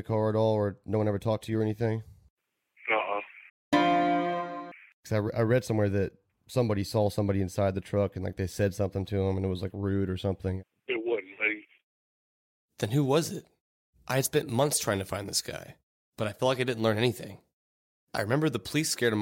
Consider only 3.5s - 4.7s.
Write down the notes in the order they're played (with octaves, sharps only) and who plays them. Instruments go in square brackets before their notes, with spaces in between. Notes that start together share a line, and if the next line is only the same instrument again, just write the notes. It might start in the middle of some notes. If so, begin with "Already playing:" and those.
[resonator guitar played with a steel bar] F3 [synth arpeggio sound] D4 B5 A6